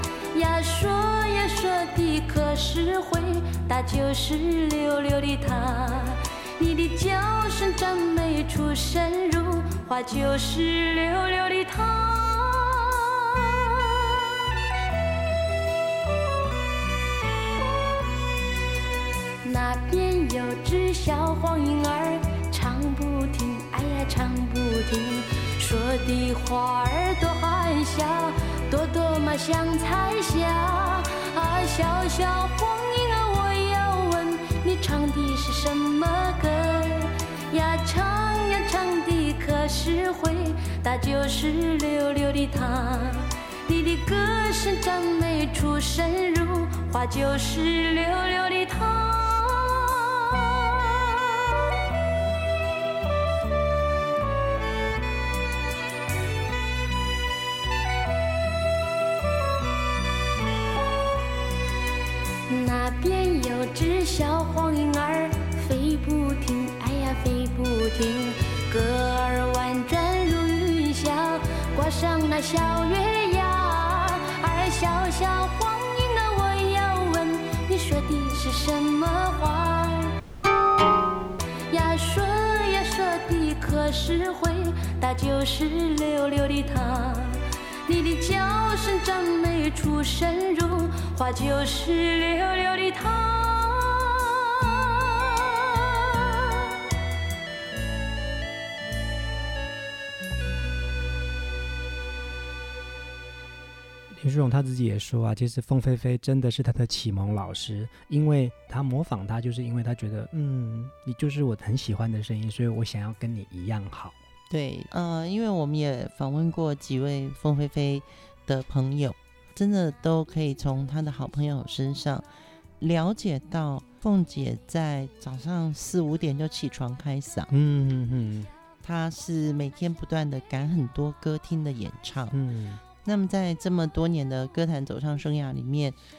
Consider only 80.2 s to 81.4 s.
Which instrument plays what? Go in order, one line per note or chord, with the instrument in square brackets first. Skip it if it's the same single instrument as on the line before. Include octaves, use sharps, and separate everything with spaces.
[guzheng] G4 A4 D5 [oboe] D#6
[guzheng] F#3 G#3 D#4